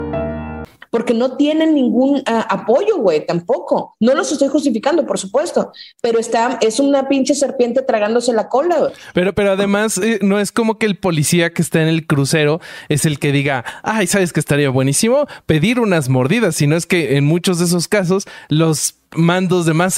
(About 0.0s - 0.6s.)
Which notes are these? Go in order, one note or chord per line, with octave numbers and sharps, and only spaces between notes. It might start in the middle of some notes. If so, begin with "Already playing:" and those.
Already playing: D#2 D3 A#4
D#2 E5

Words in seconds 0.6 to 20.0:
porque no tienen ningún ah, apoyo, güey, tampoco. No los estoy justificando, por supuesto, pero está, es una pinche serpiente tragándose la cola. Pero, pero además, eh, no es como que el policía que está en el crucero es el que diga, ay, ¿sabes que estaría buenísimo? Pedir unas mordidas, sino es que en muchos de esos casos, los mandos de más